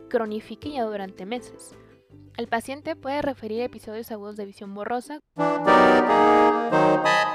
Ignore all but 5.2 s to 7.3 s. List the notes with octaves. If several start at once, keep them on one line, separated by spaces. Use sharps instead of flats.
E3 D4
F#3 B3 D#4 G4 A#4 D5
A#3 D#4 G#4
A#3
D#3 F#3 D#4 C5
D#5 G#5 A5 B5 D#6